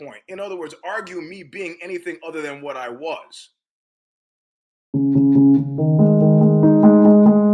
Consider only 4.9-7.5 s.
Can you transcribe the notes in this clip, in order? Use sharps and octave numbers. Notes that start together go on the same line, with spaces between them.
C#3
C#3
C#3
C#3
D#3
G#3
D#3
G#3
D#4
G#3
G#3
G#3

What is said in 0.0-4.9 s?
point. In other words, argue me being anything other than what I was.